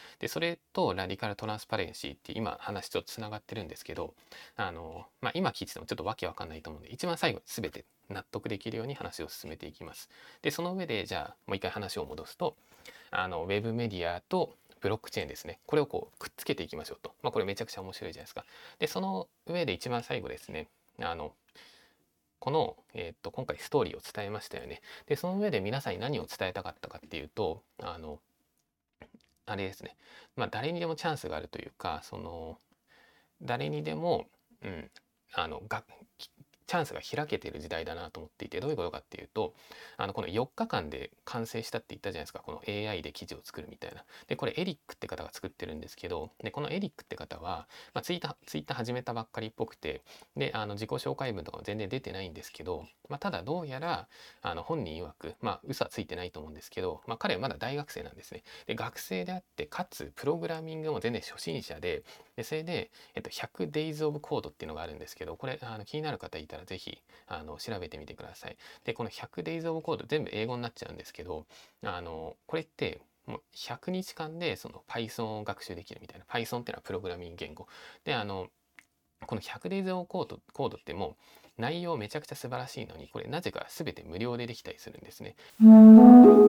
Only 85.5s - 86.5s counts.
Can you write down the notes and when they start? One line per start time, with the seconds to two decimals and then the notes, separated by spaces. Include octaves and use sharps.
85.61 A3
85.97 B3
86.24 G#4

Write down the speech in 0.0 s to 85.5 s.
で、それとラディカルトランスパレンシーって今話ちょっとつながってるんですけど、あの、まあ、今聞いててもちょっとわけわかんないと思うんで、一番最後に全て納得できるように話を進めていきます。で、その上で、じゃあもう一回話を戻すと、あの、ウェブメディアとブロックチェーンですね。これをこうくっつけていきましょうと。まあ、これめちゃくちゃ面白いじゃないですか。で、その上で一番最後ですね、あの、この、えー、っと、今回ストーリーを伝えましたよね。で、その上で皆さんに何を伝えたかったかっていうと、あの、あれですね。まあ、誰にでもチャンスがあるというか、その、誰にでも、うん、あの、が、チャンスが開けてる時代だなと思っていてどういうことかっていうと あのこの4日間で完成したって言ったじゃないですかこの AI で記事を作るみたいな。でこれエリックって方が作ってるんですけどでこのエリックって方は、まあ、ツイッターツイッター始めたばっかりっぽくてであの自己紹介文とかも全然出てないんですけど、まあ、ただどうやらあの本人曰くまあ嘘はついてないと思うんですけど、まあ、彼はまだ大学生なんですね。で学生であってかつプログラミングも全然初心者で でそれで、えっと、100 days of code っていうのがあるんですけどこれあの気になる方いたら是非ああの調べてみてください。でこの100 days of code 全部英語になっちゃうんですけど あのこれってもう100日間でその Python を学習できるみたいな Python っていうのはプログラミング言語 であの この100 days of code, コードっても う内容めちゃくちゃ素晴らしいのにこれなぜか全て無料でできたりするんですね。